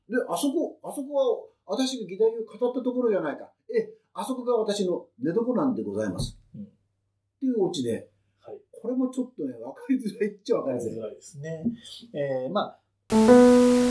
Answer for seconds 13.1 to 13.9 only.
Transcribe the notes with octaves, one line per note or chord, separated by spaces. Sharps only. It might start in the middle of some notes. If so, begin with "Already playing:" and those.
A3
B3